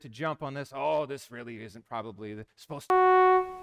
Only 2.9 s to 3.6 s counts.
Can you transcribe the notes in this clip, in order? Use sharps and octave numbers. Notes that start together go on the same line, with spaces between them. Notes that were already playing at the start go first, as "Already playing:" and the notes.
Already playing: F#4